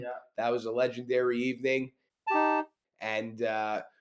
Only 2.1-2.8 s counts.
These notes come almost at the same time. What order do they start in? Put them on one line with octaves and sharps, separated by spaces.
A5 G4 D#4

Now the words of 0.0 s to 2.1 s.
Yeah. That was a legendary evening.